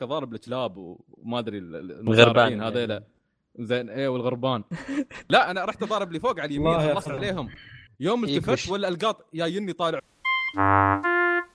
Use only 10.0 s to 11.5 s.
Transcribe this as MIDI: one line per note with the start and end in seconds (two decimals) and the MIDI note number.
10.25 10.48 84
10.56 10.93 43
11.04 11.39 65